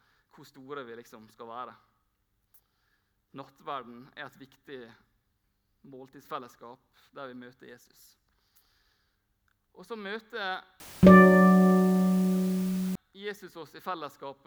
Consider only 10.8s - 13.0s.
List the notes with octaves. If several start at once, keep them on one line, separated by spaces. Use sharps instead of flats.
F#3 D5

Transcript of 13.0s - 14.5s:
Jesus oss i fellesskap.